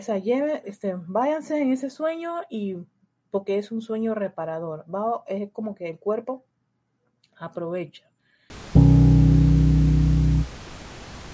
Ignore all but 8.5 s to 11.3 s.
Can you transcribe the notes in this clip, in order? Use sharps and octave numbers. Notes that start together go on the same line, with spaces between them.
B1 B2 D#3 C#4